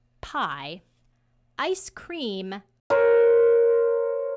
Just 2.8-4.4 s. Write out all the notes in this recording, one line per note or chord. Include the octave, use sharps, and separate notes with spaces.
A#4 C5 C#5